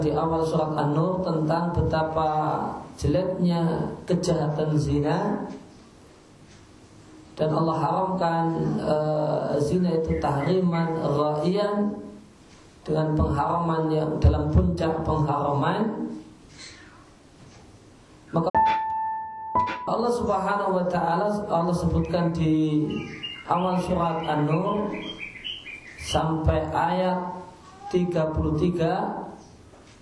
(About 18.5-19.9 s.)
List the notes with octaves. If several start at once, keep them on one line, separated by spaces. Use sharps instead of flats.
A5
B5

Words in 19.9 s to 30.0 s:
Allah Subhanahu wa taala Allah sebutkan di awal surat An-Nur sampai ayat 33